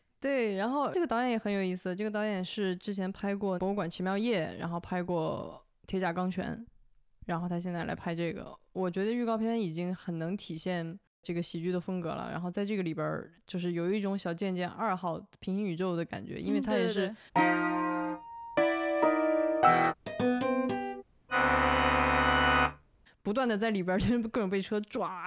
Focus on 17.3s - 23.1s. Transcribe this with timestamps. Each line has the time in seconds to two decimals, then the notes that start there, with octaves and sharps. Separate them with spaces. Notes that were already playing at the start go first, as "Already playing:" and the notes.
17.36 F3 D#4 A#5
18.57 E4 D5 F#5
19.02 D#4 A#4
19.63 E2 B2 F#5 G5 E6
20.06 D#5
20.19 B3
20.41 C4
20.69 G4
21.31 D2 B3 C4 D#5 D#6 F#6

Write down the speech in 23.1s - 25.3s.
不断的在里边儿， 就是各种被车撞、